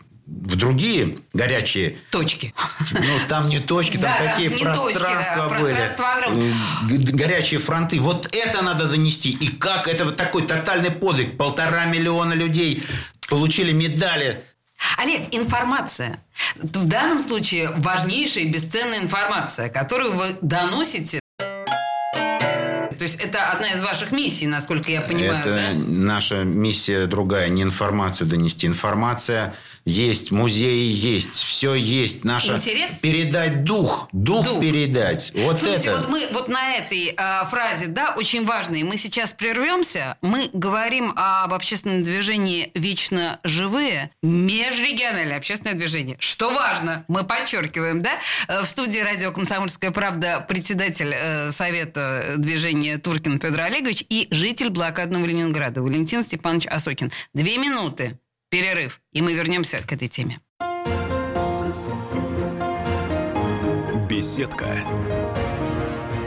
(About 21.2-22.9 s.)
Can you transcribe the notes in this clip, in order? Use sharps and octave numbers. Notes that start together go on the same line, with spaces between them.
G3
F5 G#5
A3 D#4 D5
B2 D3 F#3 E4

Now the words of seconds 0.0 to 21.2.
в другие горячие точки. Ну, там не точки, там да, такие пространства точки, да, были. Горячие фронты. Вот это надо донести. И как это вот такой тотальный подвиг. Полтора миллиона людей получили медали Олег, информация. В данном случае важнейшая и бесценная информация, которую вы доносите.